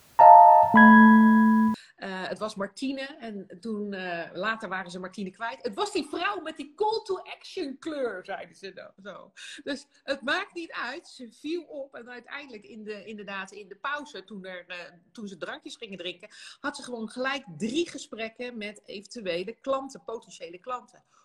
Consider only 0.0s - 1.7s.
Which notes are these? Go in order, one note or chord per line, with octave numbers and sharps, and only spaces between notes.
D#5 F5 A5 A#5
A3 B5 G#6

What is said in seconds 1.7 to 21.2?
Uh, het was Martine en toen, uh, later waren ze Martine kwijt. Het was die vrouw met die call to action kleur, zeiden ze zo. Dus het maakt niet uit, ze viel op en uiteindelijk in de, inderdaad in de pauze, toen, er, uh, toen ze drankjes gingen drinken, had ze gewoon gelijk drie gesprekken met eventuele klanten, potentiële klanten.